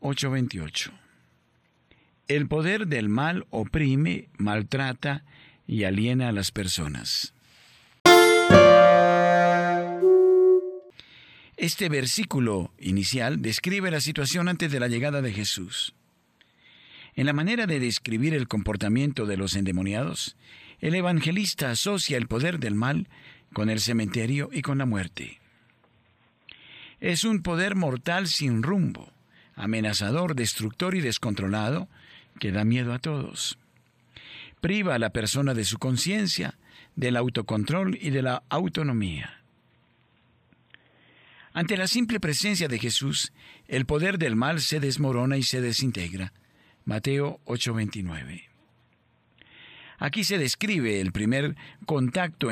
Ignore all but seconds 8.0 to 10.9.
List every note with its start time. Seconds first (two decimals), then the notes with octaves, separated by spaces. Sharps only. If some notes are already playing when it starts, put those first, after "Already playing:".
8.06 F4 A4
8.50 F3 C#5 D5
10.01 F#4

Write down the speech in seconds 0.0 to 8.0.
8:28 El poder del mal oprime, maltrata y aliena a las personas.